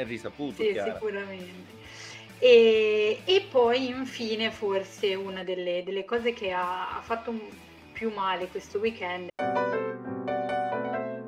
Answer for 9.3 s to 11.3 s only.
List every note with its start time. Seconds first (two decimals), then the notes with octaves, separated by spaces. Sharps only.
9.39 B2 G3 C4 D5 F#5
9.55 B4 D5
9.72 A4 C5
10.05 B2 G3 C4
10.28 D5 F#5
10.49 D5 F#5
10.72 B2 A3 C4 B4 D5
10.85 F#5
10.93 C5 E5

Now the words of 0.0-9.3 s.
è risaputo. Sì, chiaro. sicuramente. E, e, poi infine forse una delle, delle cose che ha, ha fatto un, più male questo weekend